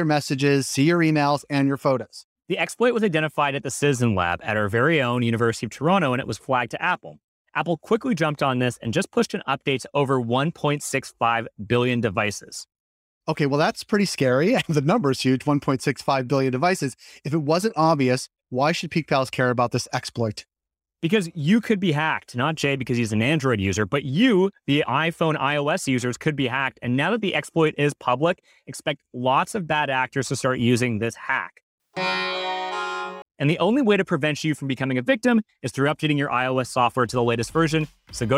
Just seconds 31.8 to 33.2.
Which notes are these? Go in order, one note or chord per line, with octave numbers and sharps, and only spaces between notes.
F#3 F4 G#4
D#4 F#4
F4 G#4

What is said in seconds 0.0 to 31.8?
messages, see your emails, and your photos. The exploit was identified at the Citizen Lab at our very own University of Toronto and it was flagged to Apple. Apple quickly jumped on this and just pushed an update to over 1.65 billion devices. Okay, well, that's pretty scary. the number is huge 1.65 billion devices. If it wasn't obvious, why should Peak Pals care about this exploit? Because you could be hacked, not Jay because he's an Android user, but you, the iPhone iOS users, could be hacked. And now that the exploit is public, expect lots of bad actors to start using this hack.